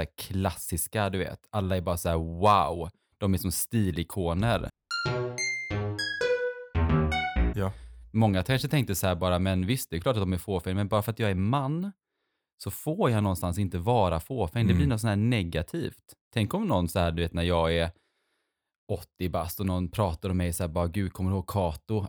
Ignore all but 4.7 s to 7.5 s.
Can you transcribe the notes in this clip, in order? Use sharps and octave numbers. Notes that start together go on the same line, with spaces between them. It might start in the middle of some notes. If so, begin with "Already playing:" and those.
F6
B2
C7
G#2
G#6
B4
E2
D#2
F#5
A#1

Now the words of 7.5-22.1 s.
Ja. Många kanske tänkte så här bara, men visst, det är klart att de är fåfängda, men bara för att jag är man så får jag någonstans inte vara fåfängd. Det blir Mm. något sånt här negativt. Tänk om någon så här, du vet, när jag är 80 bast och någon pratar om mig så här, bara gud, kommer du ihåg Kato?